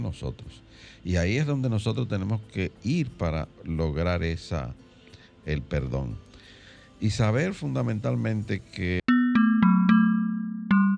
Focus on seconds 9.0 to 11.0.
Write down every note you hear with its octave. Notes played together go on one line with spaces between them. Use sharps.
B3
A3
F#3
A3
G3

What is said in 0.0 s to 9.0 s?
nosotros. Y ahí es donde nosotros tenemos que ir para lograr esa, el perdón. Y saber fundamentalmente que